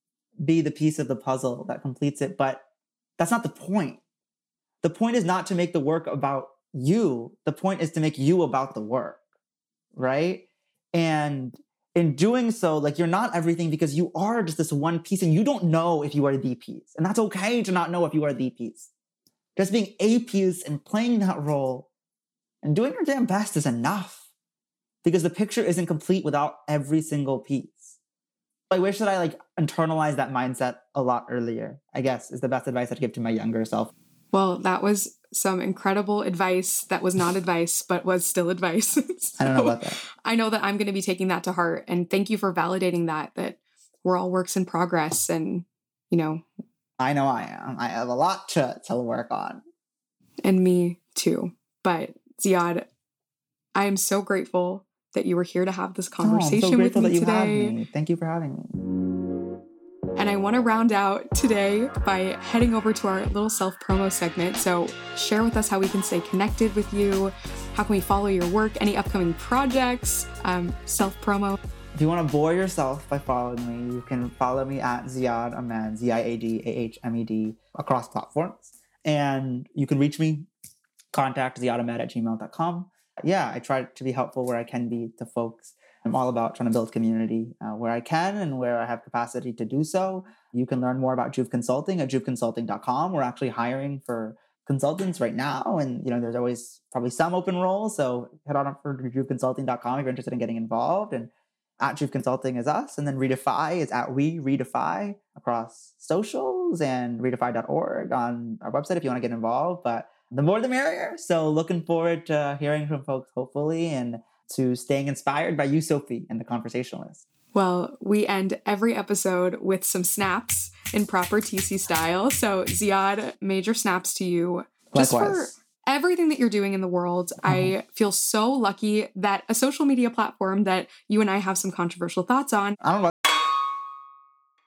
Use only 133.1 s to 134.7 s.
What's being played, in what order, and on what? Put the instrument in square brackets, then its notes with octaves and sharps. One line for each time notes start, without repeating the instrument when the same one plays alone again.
[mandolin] C#6 D#6